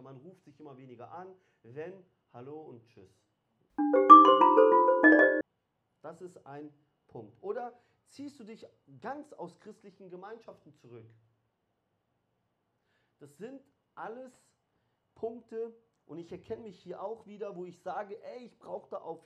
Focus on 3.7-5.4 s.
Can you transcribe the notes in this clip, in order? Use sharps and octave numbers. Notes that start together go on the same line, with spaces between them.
D4
G4 C5
D#4 D6
G4 C5 C6
F4 A#5
A4 C5
F4
C5
D#4 D#5
D5
G4 C5 D#5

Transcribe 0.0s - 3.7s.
Man ruft sich immer weniger an, wenn, hallo und tschüss.